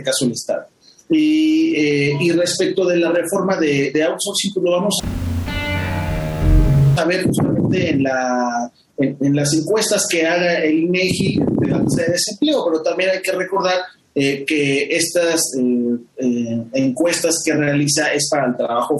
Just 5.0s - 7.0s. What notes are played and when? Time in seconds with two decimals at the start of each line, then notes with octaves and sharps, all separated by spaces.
5.03 F2 A#3
5.48 F#2 D4
5.76 D#2
6.08 G1
6.41 F1 D#4
6.64 C#3 B3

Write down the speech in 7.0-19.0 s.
a ver justamente en, la, en, las encuestas que haga el INEGI de la de desempleo, pero también hay que recordar eh, que estas eh, eh, encuestas que realiza es para el trabajo